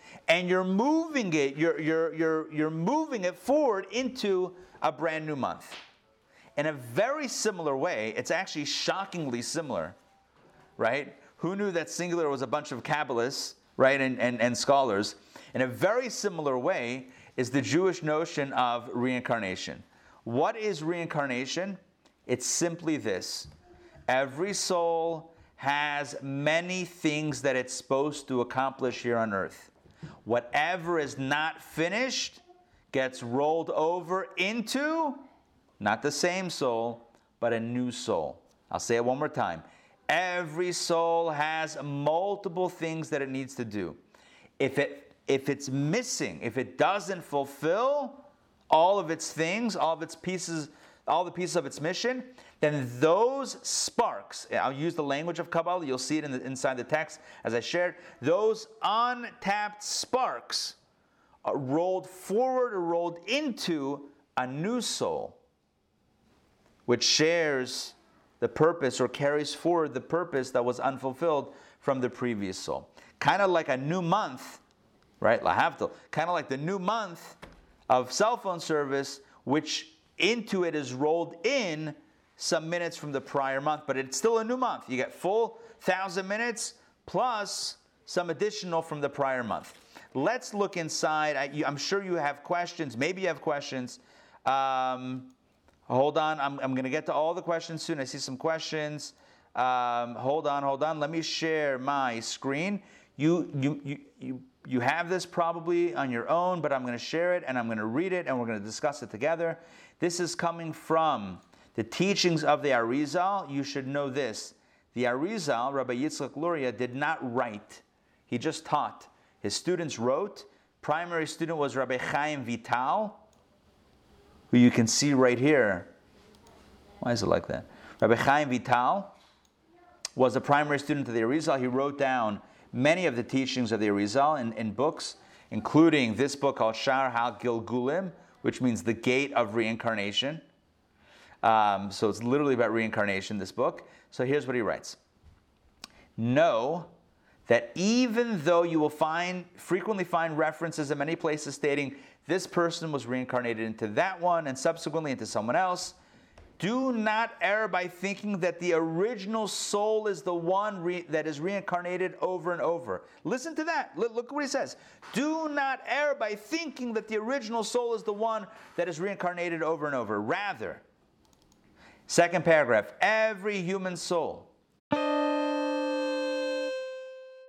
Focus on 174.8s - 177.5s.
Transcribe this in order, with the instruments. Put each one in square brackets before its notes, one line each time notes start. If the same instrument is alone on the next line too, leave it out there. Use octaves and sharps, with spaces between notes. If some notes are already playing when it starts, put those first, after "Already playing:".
[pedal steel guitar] D4 D#5 [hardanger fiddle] C5